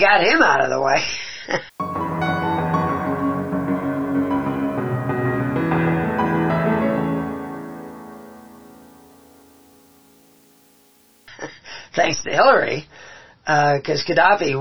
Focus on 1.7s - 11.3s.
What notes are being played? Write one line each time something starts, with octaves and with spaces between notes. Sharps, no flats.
F#1 C#6
E2
B5
E3
F#1 F#5
E3 A5
E2
F#1 C#6
F#1
C#3
C#3
F#1
F#1
F#2
C#3
C#3
F#2
C#2 B5
C#2
C#2
B2
B2
B2
C#2
B2
E3
E2
E2
A3
E2 B5
E3
E2 E5
A3
C#3 C#5
E2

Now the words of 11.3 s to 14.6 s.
Thanks to Hillary because uh, Gaddafi